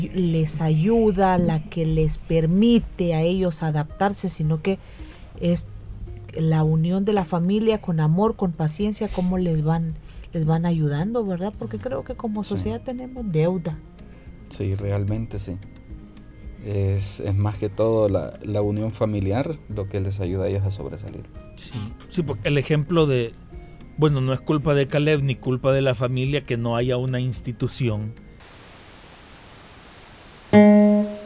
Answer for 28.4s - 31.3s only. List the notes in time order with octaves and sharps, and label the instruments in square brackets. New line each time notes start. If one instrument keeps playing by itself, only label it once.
[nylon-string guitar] G#3